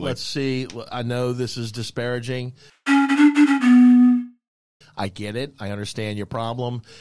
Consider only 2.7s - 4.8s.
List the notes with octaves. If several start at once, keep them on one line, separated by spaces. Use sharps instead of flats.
C#4
C#4
D4
D4
C#4
B3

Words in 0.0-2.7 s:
Let, us see. I know this is disparaging.